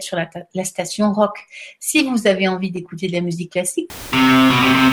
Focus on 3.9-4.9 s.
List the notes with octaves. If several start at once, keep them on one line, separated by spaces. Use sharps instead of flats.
C3
B2
C3
C3